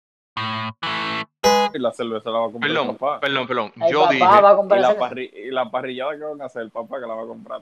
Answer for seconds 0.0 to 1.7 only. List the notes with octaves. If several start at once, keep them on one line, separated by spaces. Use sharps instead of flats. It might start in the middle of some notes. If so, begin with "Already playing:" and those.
A2
E3 A3
G#3 G#4 B4